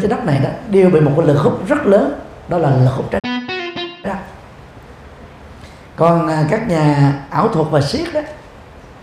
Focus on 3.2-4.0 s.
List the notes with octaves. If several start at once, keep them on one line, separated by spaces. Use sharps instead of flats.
B3
F#4
F4
F4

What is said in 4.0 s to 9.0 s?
đất còn à, các nhà ảo thuật và siết đó